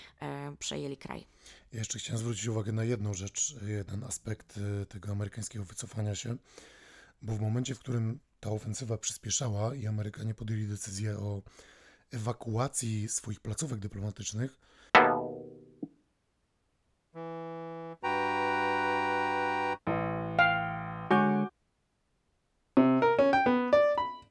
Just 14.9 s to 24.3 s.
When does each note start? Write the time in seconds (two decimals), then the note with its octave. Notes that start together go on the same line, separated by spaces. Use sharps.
14.95 D#2 B2 A#3 B3 A4 E5
17.15 E3
18.03 G2 F#4 B4 G5 A#5
19.87 A1
20.39 F5 G5
21.11 D3 G#3 F#4 C#5 G#5 D6 G6
22.77 C3
23.02 A#4
23.19 C#4
23.33 G5
23.46 B3
23.73 D5
23.98 B5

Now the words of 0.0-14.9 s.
e, przejęli kraj. Ja jeszcze chciałem zwrócić uwagę na jedną rzecz, jeden aspekt e, tego amerykańskiego wycofania się, bo w momencie, w którym ta ofensywa przyspieszała i Amerykanie podjęli decyzję o ewakuacji swoich placówek dyplomatycznych,